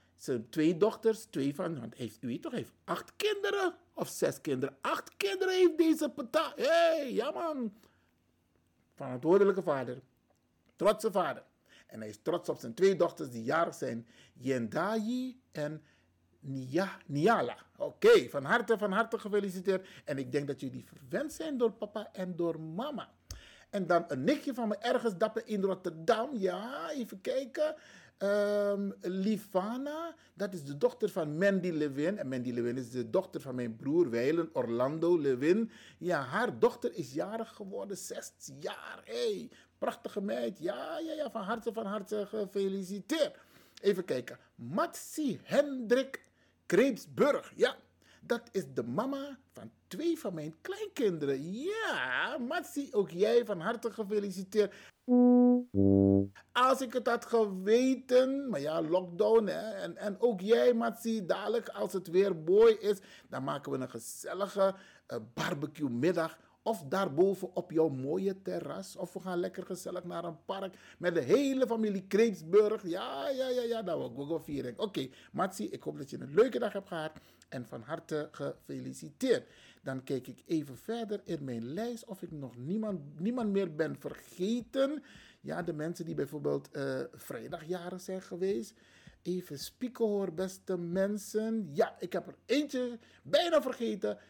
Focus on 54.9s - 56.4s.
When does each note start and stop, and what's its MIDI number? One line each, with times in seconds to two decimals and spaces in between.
55.09 55.57 59
55.75 56.19 43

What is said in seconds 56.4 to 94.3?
Als ik het had geweten, maar ja, lockdown hè. En, en ook jij, Matsi, dadelijk als het weer mooi is, dan maken we een gezellige uh, barbecue middag of daarboven op jouw mooie terras. Of we gaan lekker gezellig naar een park met de hele familie Kreepsburg. Ja, ja, ja, ja, dat we Google viering. Oké, okay, Matsi, ik hoop dat je een leuke dag hebt gehad. En van harte gefeliciteerd. Dan kijk ik even verder in mijn lijst of ik nog niemand, niemand meer ben vergeten. Ja, de mensen die bijvoorbeeld uh, vrijdagjarig zijn geweest. Even spieken hoor, beste mensen. Ja, ik heb er eentje bijna vergeten.